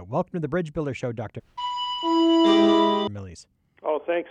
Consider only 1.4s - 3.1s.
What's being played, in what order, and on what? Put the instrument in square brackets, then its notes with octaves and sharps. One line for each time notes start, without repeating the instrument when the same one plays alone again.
[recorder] B5
[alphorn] E4 [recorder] B5
[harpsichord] G#3 G4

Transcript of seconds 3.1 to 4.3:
Millies. Oh, thanks.